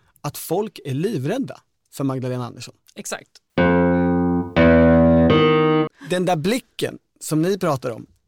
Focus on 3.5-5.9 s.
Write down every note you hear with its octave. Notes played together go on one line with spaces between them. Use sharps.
F2
E2
D#3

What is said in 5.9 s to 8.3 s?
Den där blicken som ni pratar om,